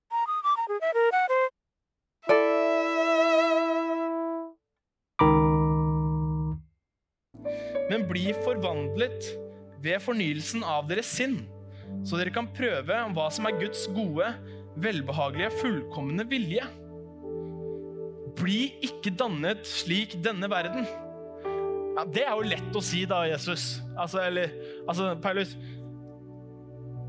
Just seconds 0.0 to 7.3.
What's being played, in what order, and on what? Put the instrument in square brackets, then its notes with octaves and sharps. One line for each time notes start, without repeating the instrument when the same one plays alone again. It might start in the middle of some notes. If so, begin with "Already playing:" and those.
[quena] A#5
D#6
D6
A#5
G#4
E5
A#4
F#5
C5
[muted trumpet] E4 [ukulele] A4 D5 [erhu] E5
[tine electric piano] C#2 D#3 A#5 B5 D6